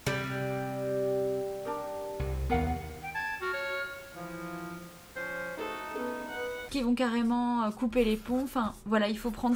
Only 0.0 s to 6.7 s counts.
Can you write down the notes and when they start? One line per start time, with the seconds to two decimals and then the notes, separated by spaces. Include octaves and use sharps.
0.07 C3 G3
1.65 D4 G4 A#4
2.19 C2
2.50 D#2 B3 A#4 F5 F#5
3.03 G5
3.15 A5 G#6
3.41 F#4 F6
3.54 C#5
4.15 E3 F3
5.16 F3 C#4 C5
5.57 A3 D#4 F#4 A4
5.95 B3 C#4
6.28 B4 F#5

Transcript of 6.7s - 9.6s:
qui vont carrément couper les ponts. Enfin, voilà, il faut prendre